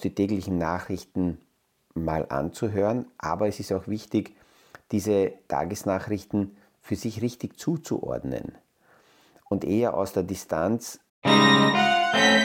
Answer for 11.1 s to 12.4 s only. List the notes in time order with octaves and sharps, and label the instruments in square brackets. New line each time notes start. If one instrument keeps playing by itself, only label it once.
[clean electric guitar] C#3 G3 G#3 [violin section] D#4 A#6
[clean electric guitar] F4 [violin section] F#5
[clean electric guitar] A3 C4 C#4 [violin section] G6 B6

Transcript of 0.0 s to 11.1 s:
die täglichen Nachrichten mal anzuhören, aber es ist auch wichtig, diese Tagesnachrichten für sich richtig zuzuordnen und eher aus der Distanz